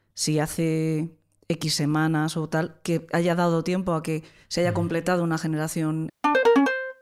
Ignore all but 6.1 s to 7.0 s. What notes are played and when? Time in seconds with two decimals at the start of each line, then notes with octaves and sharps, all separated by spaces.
6.24 D4
6.35 C5
6.45 A#4
6.56 C#4
6.66 C5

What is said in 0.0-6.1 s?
si hace X semanas o tal, que haya dado tiempo a que se haya completado una generación